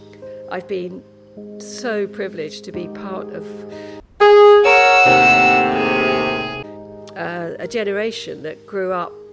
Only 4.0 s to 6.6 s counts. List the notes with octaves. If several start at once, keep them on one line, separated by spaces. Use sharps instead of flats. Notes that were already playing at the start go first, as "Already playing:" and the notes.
G#4
A#4 C#5 F#5 E6
D#2 A2 C3
G#4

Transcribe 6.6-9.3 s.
uh, a generation that grew up